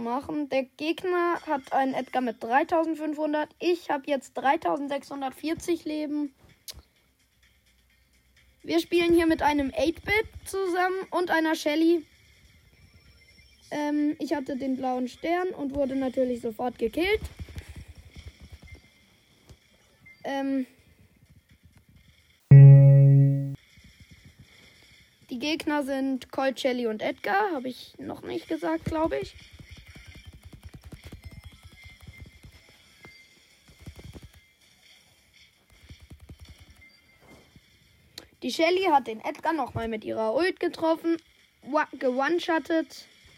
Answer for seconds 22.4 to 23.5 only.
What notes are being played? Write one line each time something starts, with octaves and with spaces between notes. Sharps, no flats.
C#3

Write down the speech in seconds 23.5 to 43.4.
Die Gegner sind Colt, Shelly und Edgar. Habe ich noch nicht gesagt, glaube ich. Die Shelly hat den Edgar nochmal mit ihrer Ult getroffen, gewone-shottet.